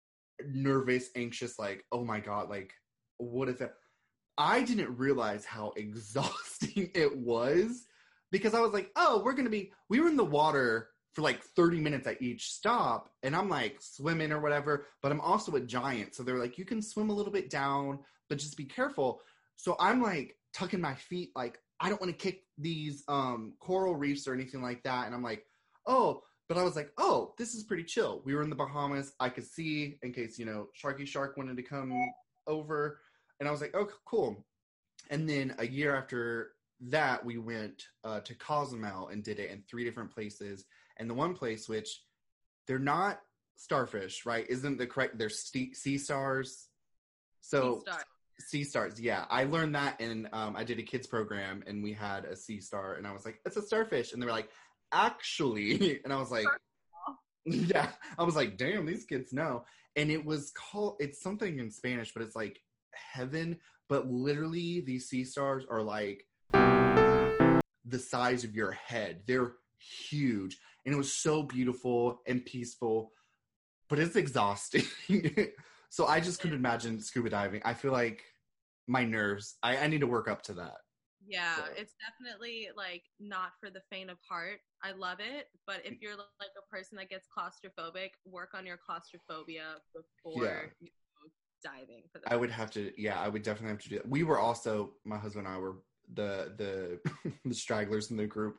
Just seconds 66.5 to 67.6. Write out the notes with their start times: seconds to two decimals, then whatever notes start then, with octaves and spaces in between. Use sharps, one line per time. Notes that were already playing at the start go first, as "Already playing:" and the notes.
66.54 C2 B2 G4
66.97 A4
67.40 C3 E3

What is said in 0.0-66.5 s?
nervous, anxious, like, oh my god, like, what if? I didn't realize how exhausting it was because I was like, oh, we're gonna be. We were in the water for like 30 minutes at each stop, and I'm like swimming or whatever. But I'm also a giant, so they're like, you can swim a little bit down, but just be careful. So I'm like tucking my feet, like I don't want to kick these um coral reefs or anything like that. And I'm like, oh, but I was like, oh, this is pretty chill. We were in the Bahamas. I could see in case you know Sharky Shark wanted to come over, and I was like, oh, cool. And then a year after that, we went uh, to Cozumel and did it in three different places. And the one place, which they're not starfish, right? Isn't the correct? They're sea, sea stars. So Sea star. Sea stars, yeah. I learned that in um, I did a kids program, and we had a sea star, and I was like, "It's a starfish," and they were like, "Actually," and I was like, "Yeah." I was like, "Damn, these kids know." And it was called. It's something in Spanish, but it's like heaven. But literally, these sea stars are like